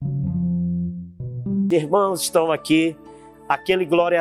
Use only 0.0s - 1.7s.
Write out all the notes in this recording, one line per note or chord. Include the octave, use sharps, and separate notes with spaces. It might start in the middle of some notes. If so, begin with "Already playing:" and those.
C#3 F#3
F2 F3
B2
G3